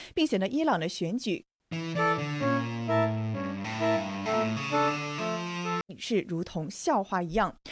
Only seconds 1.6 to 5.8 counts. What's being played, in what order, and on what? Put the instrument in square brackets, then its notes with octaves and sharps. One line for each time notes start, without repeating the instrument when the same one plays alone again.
[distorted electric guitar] E3
[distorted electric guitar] E3 [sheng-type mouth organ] A4 D5
[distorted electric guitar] D3
[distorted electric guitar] A#2 [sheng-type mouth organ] C#4
[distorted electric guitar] A2 [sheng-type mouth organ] E4 A#4 E5 A5
[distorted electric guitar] G2 [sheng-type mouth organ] C#4
[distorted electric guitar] A2
[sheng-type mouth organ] E4 A#4 E5 A5
[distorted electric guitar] G2
[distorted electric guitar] A2 [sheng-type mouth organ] A3
[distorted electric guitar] A#2
A2
C#3
[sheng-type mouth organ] D4 A4
[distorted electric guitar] D3
[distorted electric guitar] F3 [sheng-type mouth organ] A3
[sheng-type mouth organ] A4